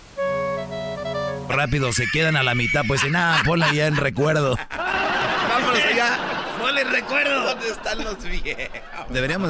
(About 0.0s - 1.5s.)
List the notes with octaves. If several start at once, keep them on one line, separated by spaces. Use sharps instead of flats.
E2 C#3 F#3 C#5
E5
E5
E2 C#3 F#3 D5
E5
D5
C#5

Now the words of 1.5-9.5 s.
rápido, se quedan a la mitad, pues nada, ponla ya en recuerdo. Vámonos allá. Ponle recuerdo. ¿Dónde están los viejos? Deberíamos